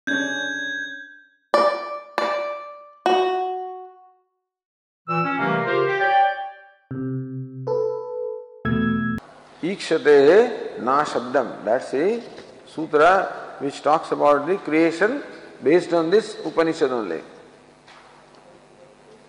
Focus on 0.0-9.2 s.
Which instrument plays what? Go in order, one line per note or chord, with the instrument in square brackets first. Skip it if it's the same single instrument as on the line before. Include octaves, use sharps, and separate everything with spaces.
[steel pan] C#4 D4 C#5 [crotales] G6 G#6
[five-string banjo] D5
D5
F#4
[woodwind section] A#2 E3 E6
C#4
C3 E3 G3 A3 A#3
C#3 F4 G4 A#4 C5
G4
C#5 D5 G5
[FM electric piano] C3
A4 B4
E2 B2 A3 E6 G#6